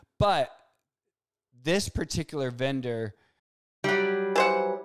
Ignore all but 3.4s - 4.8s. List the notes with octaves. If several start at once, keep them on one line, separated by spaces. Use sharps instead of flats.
F#3 G3
E3 C5 F#5